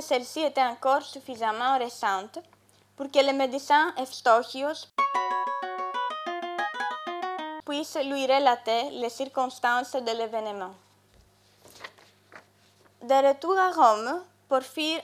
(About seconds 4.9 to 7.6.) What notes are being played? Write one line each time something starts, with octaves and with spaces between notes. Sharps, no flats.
C#5 C#6
F#4 B5
C#5
C#5
F#4
C#5
B4
D#5
F4
F4
D#5 G#5
B4
G#5
D#5
F4
F#4
D#4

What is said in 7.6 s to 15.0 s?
puisse lui relater les circonstances de l'événement. De retour à Rome, Porphyre